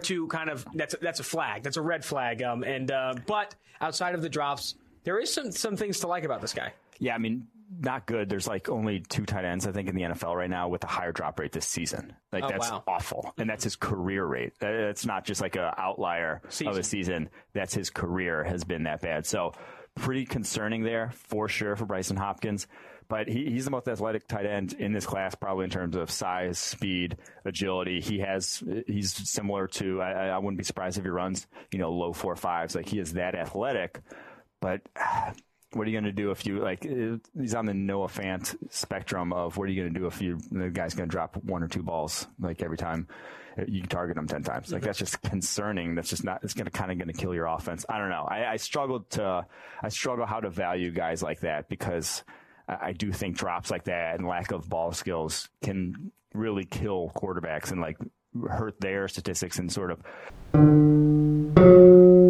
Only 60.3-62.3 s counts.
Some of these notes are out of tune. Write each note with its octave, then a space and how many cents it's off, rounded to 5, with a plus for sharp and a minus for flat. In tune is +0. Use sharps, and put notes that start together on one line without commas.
D3 +40
F#3 -40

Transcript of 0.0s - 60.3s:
to kind of that's that's a flag. That's a red flag. Um, and uh, but outside of the drops there is some some things to like about this guy. Yeah, I mean, not good. There's like only two tight ends, I think, in the NFL right now with a higher drop rate this season. Like oh, that's wow. awful, and that's his career rate. Uh, that's not just like an outlier season. of a season. That's his career has been that bad. So pretty concerning there for sure for Brycen Hopkins. But he, he's the most athletic tight end in this class, probably in terms of size, speed, agility. He has he's similar to I, I wouldn't be surprised if he runs you know low four fives. Like he is that athletic but what are you going to do if you like? He's on the Noah Fant spectrum of what are you going to do if you the guy's going to drop one or two balls like every time you target him ten times? Like that's just concerning. That's just not. It's going to kind of going to kill your offense. I don't know. I, I struggle to. I struggle how to value guys like that because I do think drops like that and lack of ball skills can really kill quarterbacks and like hurt their statistics and sort of